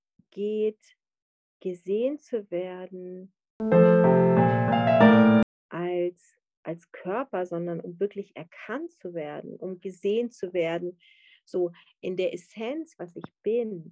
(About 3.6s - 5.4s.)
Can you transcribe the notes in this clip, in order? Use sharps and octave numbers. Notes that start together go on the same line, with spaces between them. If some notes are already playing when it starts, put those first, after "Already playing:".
Already playing: A3
F3 A4 C5
C3
A#2
A#2 F5
E5
A2 A#4 D5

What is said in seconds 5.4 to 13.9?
als, als Körper, sondern um wirklich erkannt zu werden, um gesehen zu werden, so in der Essenz, was ich bin.